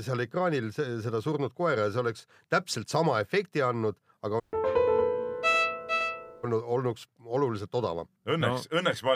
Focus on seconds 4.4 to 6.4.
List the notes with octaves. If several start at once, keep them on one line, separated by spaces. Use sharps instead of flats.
A4
C5
B4
A4
B4
E5
E5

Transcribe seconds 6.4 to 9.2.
olnud, olnuks oluliselt odavam. Õnneks no., õnneks ma